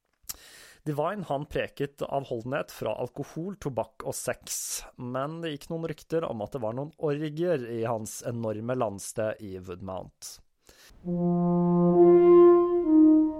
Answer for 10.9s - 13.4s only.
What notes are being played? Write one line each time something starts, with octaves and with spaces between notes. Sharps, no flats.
F3
F4
D#4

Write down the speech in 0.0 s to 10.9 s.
Divine han preket avholdenhet fra alkohol, tobakk og sex, men det gikk noen rykter om at det var noen orgier i hans enorme landsted i Woodmount.